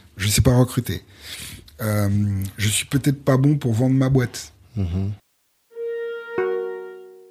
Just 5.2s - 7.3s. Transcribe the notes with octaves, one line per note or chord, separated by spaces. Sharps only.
A#4
F#4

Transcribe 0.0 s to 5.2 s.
je sais pas recruter. Euh, je suis peut-être pas bon pour vendre ma boîte. mhm.